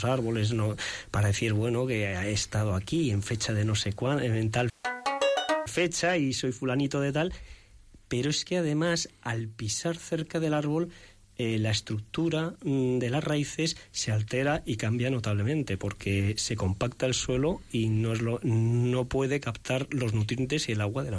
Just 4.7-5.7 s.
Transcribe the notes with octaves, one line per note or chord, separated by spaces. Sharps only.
B3
C#4
C#5
F#5
D#4